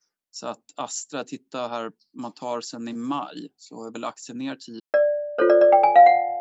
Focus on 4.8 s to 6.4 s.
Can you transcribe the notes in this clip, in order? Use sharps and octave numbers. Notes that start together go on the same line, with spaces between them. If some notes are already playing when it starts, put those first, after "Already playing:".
D5
F4 A4 C5 C#5
D5
D5
G5
G#5
F5
F#5